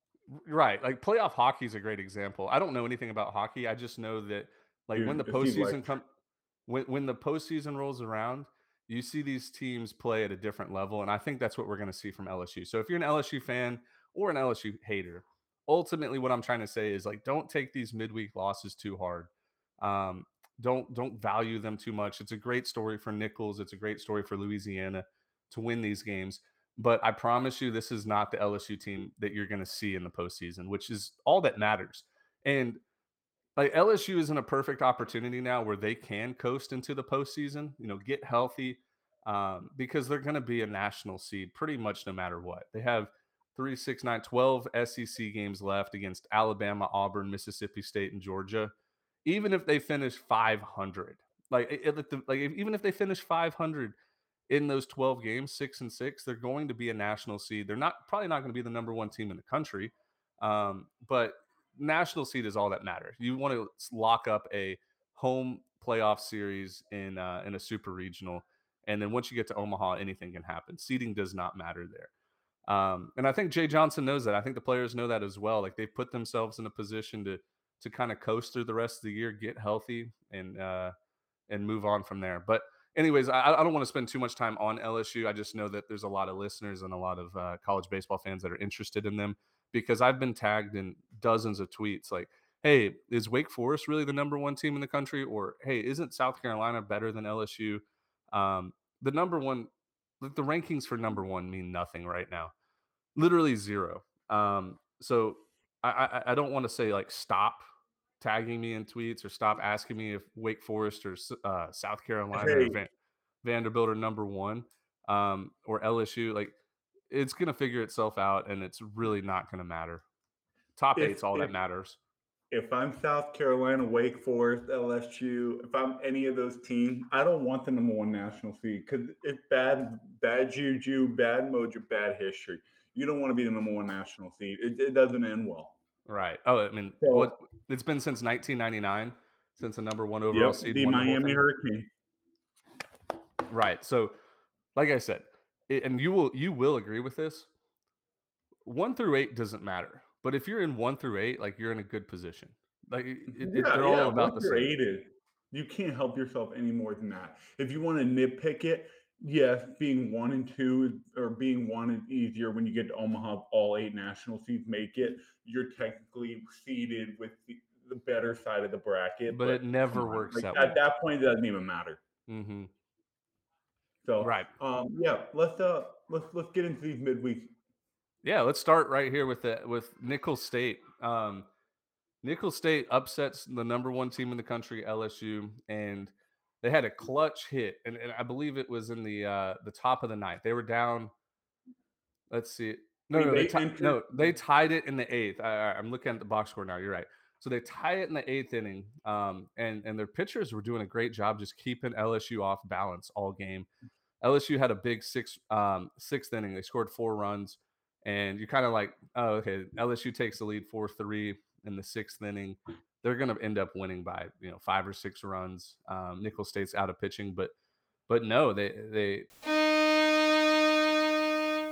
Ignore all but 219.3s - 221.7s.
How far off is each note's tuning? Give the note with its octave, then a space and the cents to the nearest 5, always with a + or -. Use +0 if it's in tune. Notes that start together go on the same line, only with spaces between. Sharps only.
D#4 -15